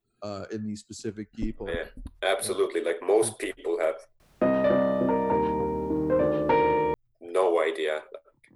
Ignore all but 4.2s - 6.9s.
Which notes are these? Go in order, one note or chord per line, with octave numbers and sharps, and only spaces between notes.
C2 D#5
D5
C2
C2
A#4
D#2 A#4
D#2
D#3
C5
D2 D5
D2 A#4